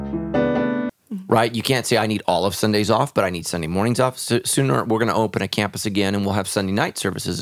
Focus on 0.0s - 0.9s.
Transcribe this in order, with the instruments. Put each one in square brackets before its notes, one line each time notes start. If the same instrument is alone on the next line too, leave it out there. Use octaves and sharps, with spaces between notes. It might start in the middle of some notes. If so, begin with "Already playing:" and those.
Already playing: [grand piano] C#2
E3
[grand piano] C#3 [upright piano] B3 D4
[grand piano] A3 [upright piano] B3 D4